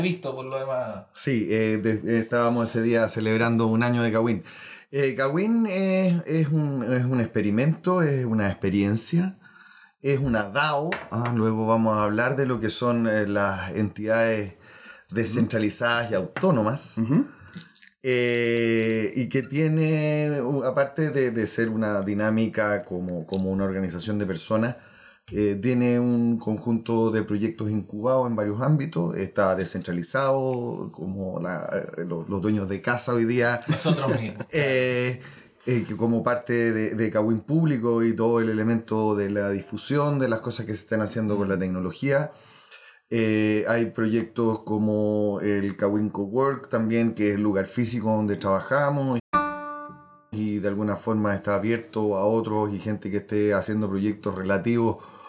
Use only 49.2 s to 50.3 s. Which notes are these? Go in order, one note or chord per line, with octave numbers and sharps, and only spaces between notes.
D4